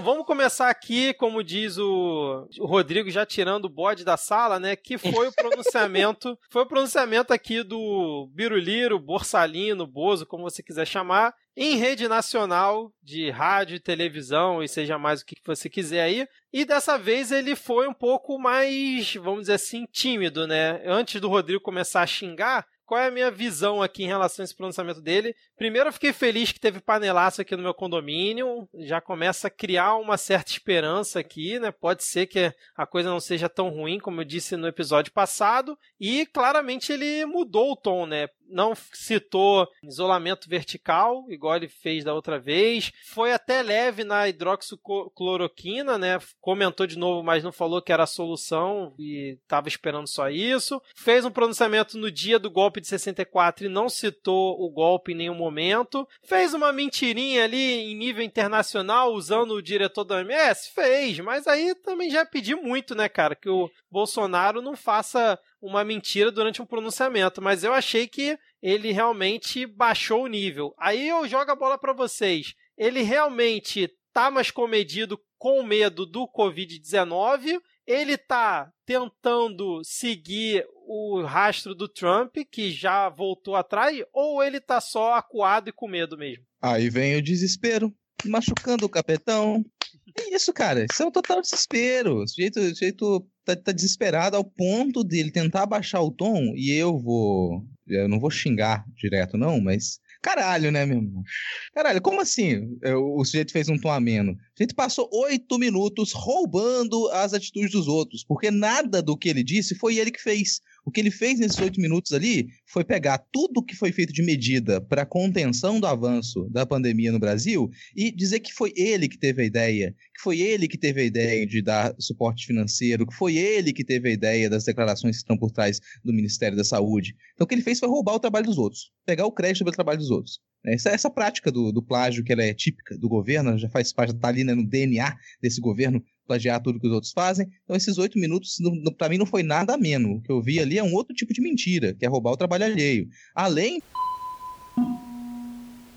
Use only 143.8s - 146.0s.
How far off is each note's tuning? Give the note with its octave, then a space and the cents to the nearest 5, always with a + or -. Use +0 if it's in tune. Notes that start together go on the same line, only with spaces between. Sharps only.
B5 +35
B3 -40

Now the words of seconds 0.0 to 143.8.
vamos começar aqui, como diz o, Rodrigo, já tirando o bode da sala, né? Que foi o pronunciamento, foi o pronunciamento aqui do Biruliro, Borsalino, Bozo, como você quiser chamar, em rede nacional de rádio, televisão e seja mais o que você quiser aí. E dessa vez ele foi um pouco mais, vamos dizer assim, tímido, né? Antes do Rodrigo começar a xingar, qual é a minha visão aqui em relação a esse pronunciamento dele? Primeiro, eu fiquei feliz que teve panelaço aqui no meu condomínio. Já começa a criar uma certa esperança aqui, né? Pode ser que a coisa não seja tão ruim, como eu disse no episódio passado. E claramente ele mudou o tom, né? Não citou isolamento vertical, igual ele fez da outra vez. Foi até leve na hidroxicloroquina, né? Comentou de novo, mas não falou que era a solução e estava esperando só isso. Fez um pronunciamento no dia do golpe de 64 e não citou o golpe em nenhum momento. Fez uma mentirinha ali em nível internacional usando o diretor da OMS? Fez, mas aí também já pedi muito, né, cara, que o Bolsonaro não faça uma mentira durante um pronunciamento, mas eu achei que ele realmente baixou o nível. Aí eu jogo a bola para vocês. Ele realmente tá mais comedido com medo do Covid-19? Ele tá tentando seguir o rastro do Trump, que já voltou atrás, ou ele tá só acuado e com medo mesmo? Aí vem o desespero, machucando o capetão. É isso, cara. Isso é um total desespero. O sujeito, o sujeito tá, tá desesperado ao ponto dele tentar baixar o tom e eu vou. Eu não vou xingar direto, não, mas. Caralho, né, meu irmão? Caralho, como assim o sujeito fez um tom ameno? O sujeito passou oito minutos roubando as atitudes dos outros, porque nada do que ele disse foi ele que fez. O que ele fez nesses oito minutos ali foi pegar tudo que foi feito de medida para contenção do avanço da pandemia no Brasil e dizer que foi ele que teve a ideia, que foi ele que teve a ideia de dar suporte financeiro, que foi ele que teve a ideia das declarações que estão por trás do Ministério da Saúde. Então o que ele fez foi roubar o trabalho dos outros, pegar o crédito pelo trabalho dos outros. Essa, essa prática do, do plágio, que ela é típica do governo, já faz parte, está ali né, no DNA desse governo, plagiar tudo que os outros fazem. Então, esses oito minutos, para mim, não foi nada menos. O que eu vi ali é um outro tipo de mentira, que é roubar o trabalho alheio. Além